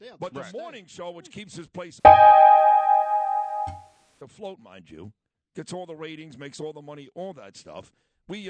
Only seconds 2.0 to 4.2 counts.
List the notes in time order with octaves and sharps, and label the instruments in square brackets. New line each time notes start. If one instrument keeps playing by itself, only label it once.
[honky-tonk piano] D#5 G5 G#5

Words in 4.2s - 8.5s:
afloat, mind you, gets all the ratings, makes all the money, all that stuff. We